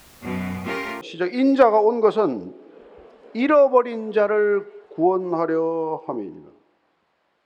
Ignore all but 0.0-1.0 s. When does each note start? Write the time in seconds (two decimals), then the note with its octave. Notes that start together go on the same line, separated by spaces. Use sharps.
0.24 F#2 B2
0.65 A3 C#4 F4 G4 A#4